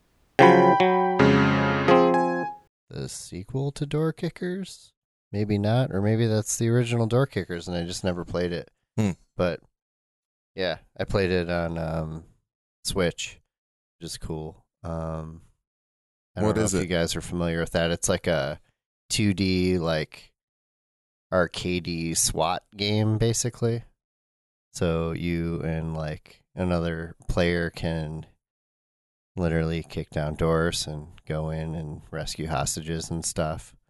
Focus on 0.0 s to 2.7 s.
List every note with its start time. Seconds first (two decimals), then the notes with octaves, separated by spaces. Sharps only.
0.39 C#3 F3 F#3 G5 B5
0.80 F#3
1.19 F2 C#3 G#3
1.88 F3 C4 G#4
2.14 G#5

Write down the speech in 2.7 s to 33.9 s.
the sequel to Door Kickers. Maybe not, or maybe that's the original Door Kickers and I just never played it. Hmm. But yeah, I played it on um Switch, which is cool. Um I don't What know is if it? you guys are familiar with that. It's like a 2D like arcadey SWAT game basically. So you and like another player can literally kick down doors and go in and rescue hostages and stuff.